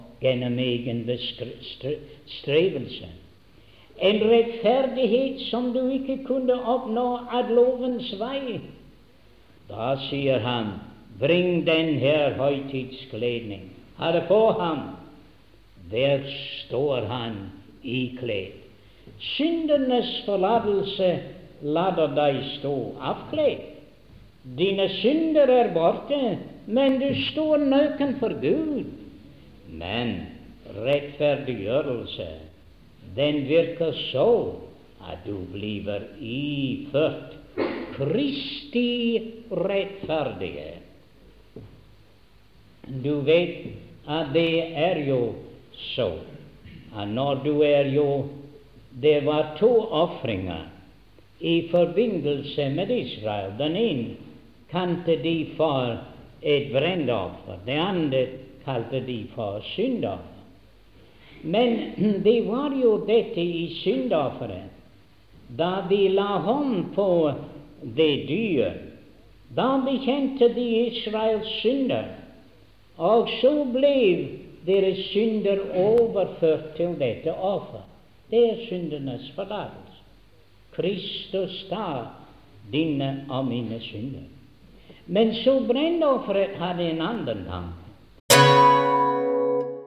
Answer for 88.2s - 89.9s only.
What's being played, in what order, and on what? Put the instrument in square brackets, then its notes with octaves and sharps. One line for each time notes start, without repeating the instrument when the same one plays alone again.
[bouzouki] C#3 B3 B4 C#5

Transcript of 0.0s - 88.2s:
gjennom egen strevelse. En rettferdighet som du ikke kunne oppnå av lovens vei. Da sier han, bring den her høytidskledning. Har det på ham der står han ikledd. Syndenes forlatelse lader deg stå avkledd. Dine synder er borte, men du står nøken for Gud. Men rettferdiggjørelse, den virker så at du blir iført Kristi rettferdige. Du vet at det er jo så at når du er jo Det var to ofringer i forbindelse med Israel. Den ene kalte de for et brennoffer, den andre kalte de for syndoffer. Men det var jo dette i syndofferet. Da de la hånd på det dyr, da bekjente de Israels synder, og så ble deres synder overført til dette offer. Det er syndenes forlatelse. Kristus tar dine og mine synder. Men så brennofferet hadde en annen tanke.